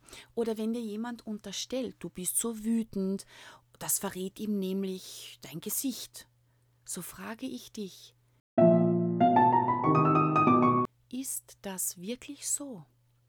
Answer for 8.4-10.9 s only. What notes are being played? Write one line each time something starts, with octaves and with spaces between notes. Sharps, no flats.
A#2 F3 E5
B2 F5
A5
A#5
B5
C3 D#3 C#6
D#6
E6
D#6
D#6
B2 D6
C#6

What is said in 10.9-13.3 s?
ist das wirklich so?